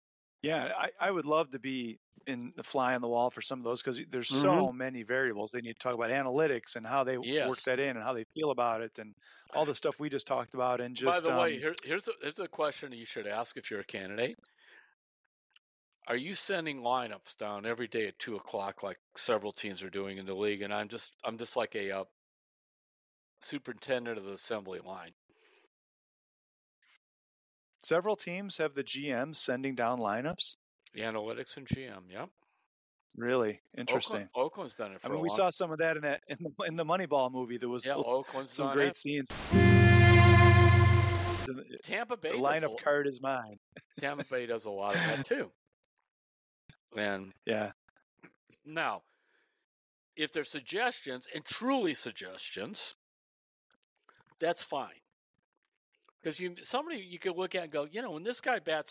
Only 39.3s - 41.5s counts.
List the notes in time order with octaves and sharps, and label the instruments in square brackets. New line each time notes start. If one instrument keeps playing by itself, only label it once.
[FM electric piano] F#2 A#2 G3 [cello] F4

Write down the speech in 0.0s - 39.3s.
Yeah, I, I would love to be in the fly on the wall for some of those because there's so mm-hmm. many variables. They need to talk about analytics and how they yes. work that in and how they feel about it and all the stuff we just talked about. And just by the um, way, here, here's a, here's a question you should ask if you're a candidate. Are you sending lineups down every day at two o'clock like several teams are doing in the league? And I'm just I'm just like a uh, superintendent of the assembly line. Several teams have the GM sending down lineups. The analytics and GM, yep. Really interesting. Oakland, Oakland's done it. I mean, we long. saw some of that in that in the, in the Moneyball movie. There was yeah, Oakland's some great it. scenes.